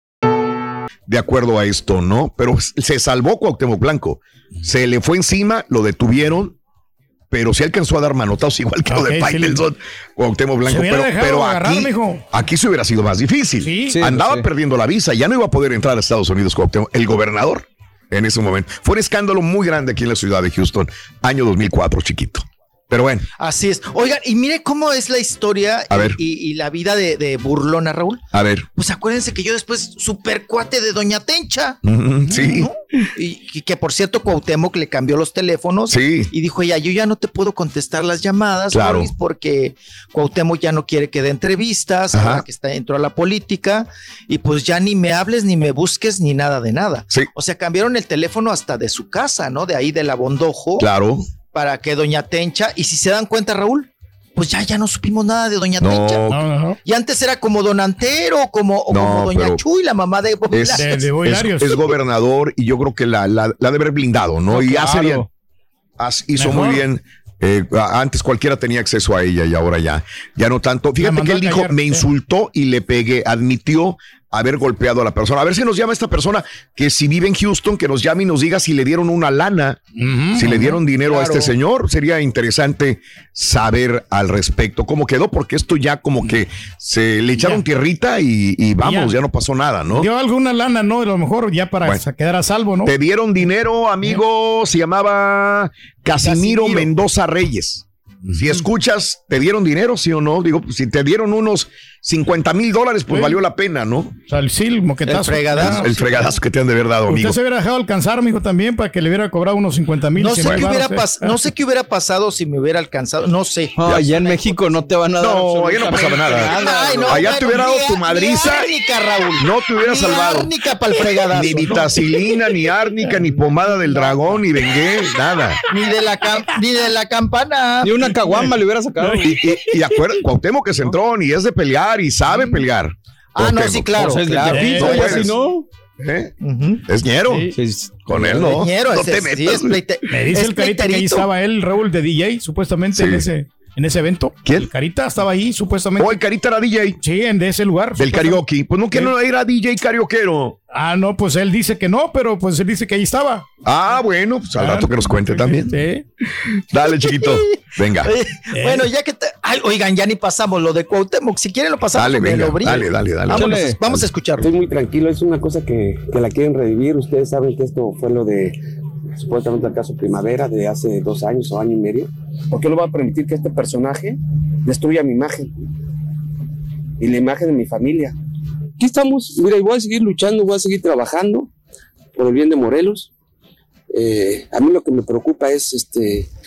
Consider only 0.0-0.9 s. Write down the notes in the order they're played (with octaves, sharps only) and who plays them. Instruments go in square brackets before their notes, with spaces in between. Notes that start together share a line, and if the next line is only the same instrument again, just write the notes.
[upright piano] B2 A4